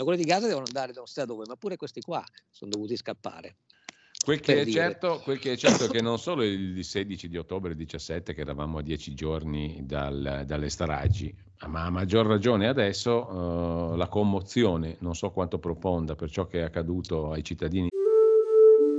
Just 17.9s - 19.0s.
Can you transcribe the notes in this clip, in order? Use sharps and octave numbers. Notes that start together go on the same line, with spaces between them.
G4
A4
A4
D4